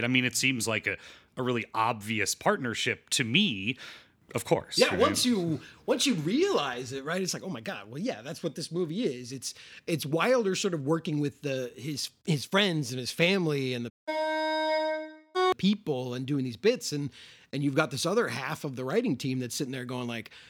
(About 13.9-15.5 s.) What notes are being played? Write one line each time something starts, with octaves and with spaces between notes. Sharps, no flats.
D#4
F#4